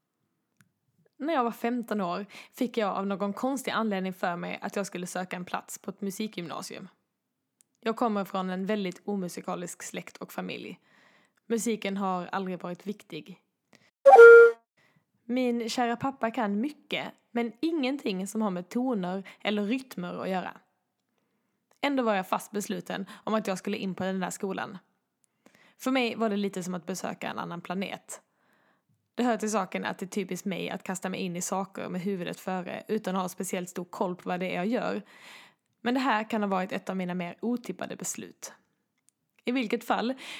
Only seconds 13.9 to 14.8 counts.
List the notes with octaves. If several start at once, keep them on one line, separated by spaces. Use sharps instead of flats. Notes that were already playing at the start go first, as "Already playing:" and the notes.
C#5
G5
A#4